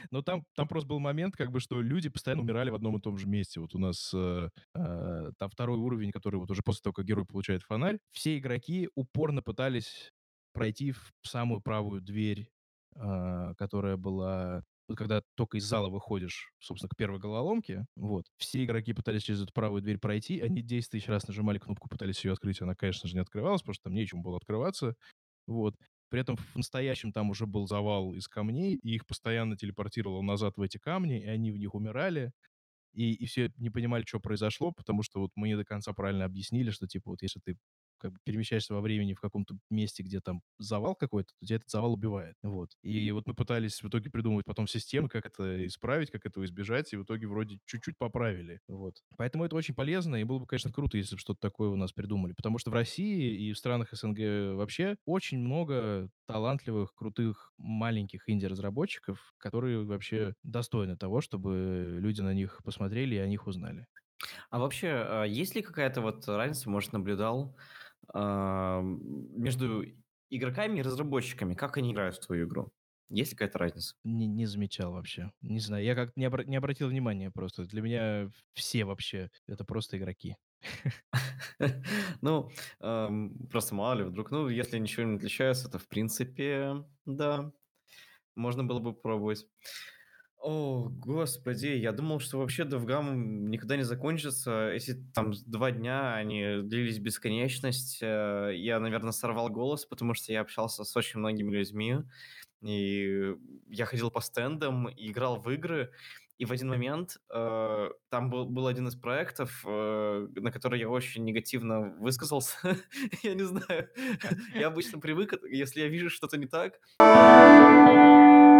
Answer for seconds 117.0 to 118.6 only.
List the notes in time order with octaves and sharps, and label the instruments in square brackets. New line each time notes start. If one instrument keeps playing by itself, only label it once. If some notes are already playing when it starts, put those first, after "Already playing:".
Already playing: [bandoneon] A3 E4 A4 D5
[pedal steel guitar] B3
B3 D4
B3 D4
B3 D4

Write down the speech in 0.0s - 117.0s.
Но там, там просто был момент, как бы, что люди постоянно умирали в одном и том же месте. Вот у нас э, э, там второй уровень, который вот уже после того, как герой получает фонарь, все игроки упорно пытались пройти в самую правую дверь, э, которая была вот когда только из зала выходишь, собственно, к первой головоломке, вот, все игроки пытались через эту правую дверь пройти, они 10 тысяч раз нажимали кнопку, пытались ее открыть, она, конечно же, не открывалась, потому что там нечем было открываться, вот. При этом в настоящем там уже был завал из камней, и их постоянно телепортировало назад в эти камни, и они в них умирали. И, и все не понимали, что произошло, потому что вот мы не до конца правильно объяснили, что, типа, вот если ты как бы перемещаешься во времени в каком-то месте, где там завал какой-то, то тебя этот завал убивает. Вот. И вот мы пытались в итоге придумать потом систему, как это исправить, как этого избежать, и в итоге вроде чуть-чуть поправили. Вот. Поэтому это очень полезно, и было бы, конечно, круто, если бы что-то такое у нас придумали. Потому что в России и в странах СНГ вообще очень много талантливых, крутых, маленьких инди-разработчиков, которые вообще достойны того, чтобы люди на них посмотрели и о них узнали. А вообще, а, есть ли какая-то вот разница, может, наблюдал а, между игроками и разработчиками? Как они играют в твою игру? Есть ли какая-то разница? Не, не замечал вообще. Не знаю, я как-то не, обра- не обратил внимания просто. Для меня все вообще это просто игроки. Ну, просто мало ли, вдруг, ну, если ничего не отличается, то, в принципе, да, можно было бы попробовать. О, господи, я думал, что вообще DevGam никогда не закончится. Эти там два дня, они длились бесконечность. Э, я, наверное, сорвал голос, потому что я общался с очень многими людьми. И я ходил по стендам, играл в игры. И в один момент э, там был, был один из проектов, э, на который я очень негативно высказался. я не знаю. я обычно привык, если я вижу что-то не так,